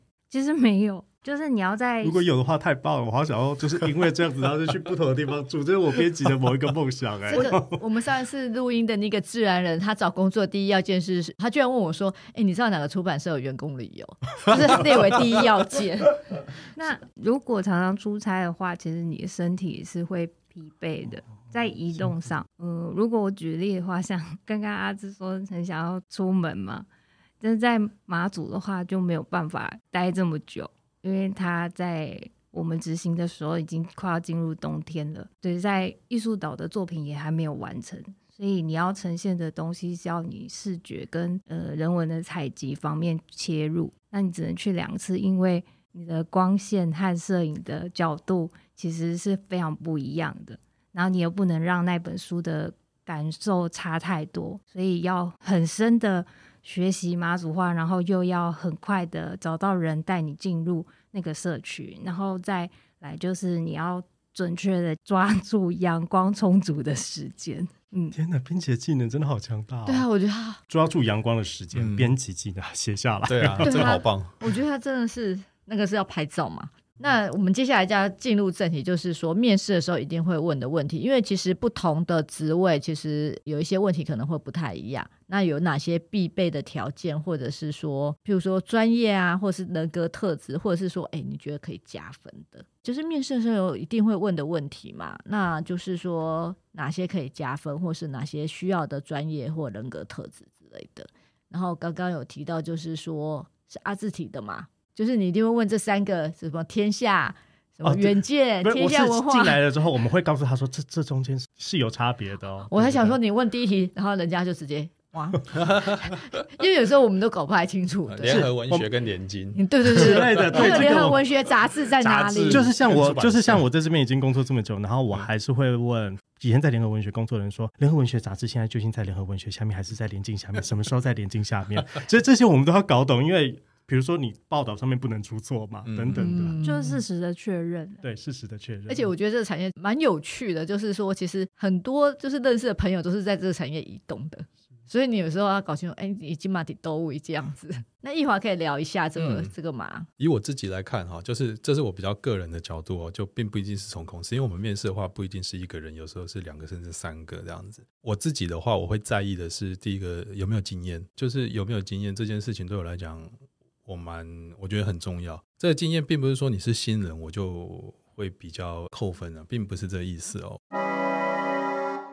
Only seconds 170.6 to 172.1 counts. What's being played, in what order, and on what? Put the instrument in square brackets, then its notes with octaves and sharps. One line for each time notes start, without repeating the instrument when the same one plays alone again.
[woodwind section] E3 D#5 B5 [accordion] G3 C#4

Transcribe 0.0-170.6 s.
其实没有，就是你要在。如果有的话，太棒了！我好想要，就是因为这样子，然后就去不同的地方住，这是我编辑的某一个梦想。哎，这个我们上一次录音的那个自然人，他找工作第一要件是，他居然问我说：“哎，你知道哪个出版社有员工旅游？”就是列为第一要件。那如果常常出差的话，其实你的身体是会疲惫的。在移动上，嗯、呃，如果我举例的话，像刚刚阿志说很想要出门嘛，但是在马祖的话就没有办法待这么久，因为他在我们执行的时候已经快要进入冬天了，对，在艺术岛的作品也还没有完成，所以你要呈现的东西是要你视觉跟呃人文的采集方面切入，那你只能去两次，因为你的光线和摄影的角度其实是非常不一样的。然后你又不能让那本书的感受差太多，所以要很深的学习马祖话，然后又要很快的找到人带你进入那个社区，然后再来就是你要准确的抓住阳光充足的时间。嗯，天哪，编辑的技能真的好强大、哦。对啊，我觉得他抓住阳光的时间，嗯、编辑技能 写下来。对啊，真的好棒。我觉得他真的是那个是要拍照嘛。那我们接下来就要进入正题，就是说面试的时候一定会问的问题，因为其实不同的职位，其实有一些问题可能会不太一样。那有哪些必备的条件，或者是说，譬如说专业啊，或是人格特质，或者是说，哎，你觉得可以加分的，就是面试的时候一定会问的问题嘛？那就是说哪些可以加分，或是哪些需要的专业或人格特质之类的。然后刚刚有提到，就是说是阿字体的嘛？就是你一定会问这三个什么天下、什么远见、哦、天下文化。进来了之后，我们会告诉他说，这这中间是有差别的哦。我还想说，你问第一题，然后人家就直接哇，因为有时候我们都搞不太清楚。联合文学跟联经，对对对之类的。对，联合文学杂志在哪里？就是像我，就是像我在这边已经工作这么久，然后我还是会问以前在联合文学工作的人说，联合文学杂志现在究竟在联合文学下面，还是在联经下面？什么时候在联经下面？所以这些我们都要搞懂，因为。比如说，你报道上面不能出错嘛？嗯、等等的，嗯、就是事实的确认。对，事实的确认。而且我觉得这个产业蛮有趣的，就是说，其实很多就是认识的朋友都是在这个产业移动的，所以你有时候要搞清楚，哎，你金马底都位这样子。那易华可以聊一下这个、嗯、这个吗？以我自己来看哈，就是这是我比较个人的角度哦，就并不一定是从公司，因为我们面试的话不一定是一个人，有时候是两个甚至三个这样子。我自己的话，我会在意的是第一个有没有经验，就是有没有经验这件事情对我来讲。我蛮我觉得很重要，这个经验并不是说你是新人我就会比较扣分了，并不是这个意思哦。